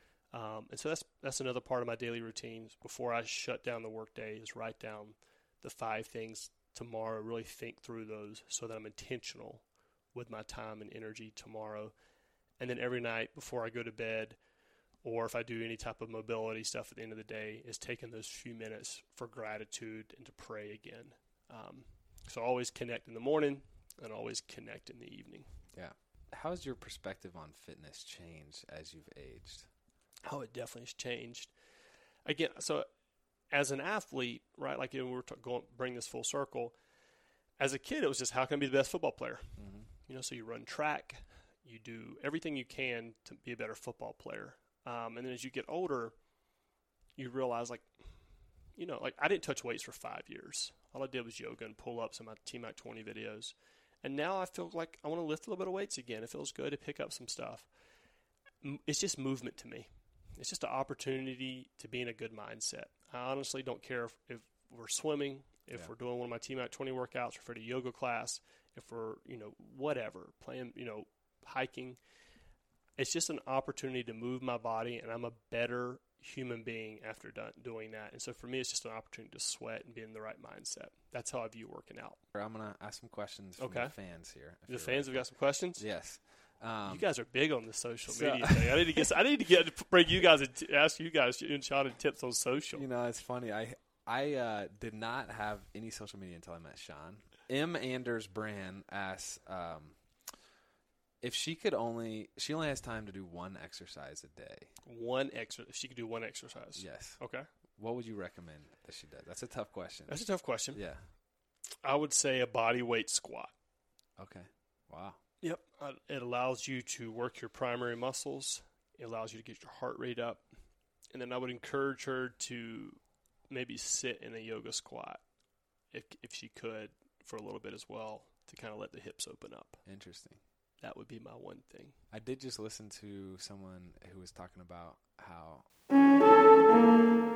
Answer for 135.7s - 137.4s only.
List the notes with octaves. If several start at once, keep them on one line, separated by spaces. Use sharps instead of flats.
C#4
A4
A#3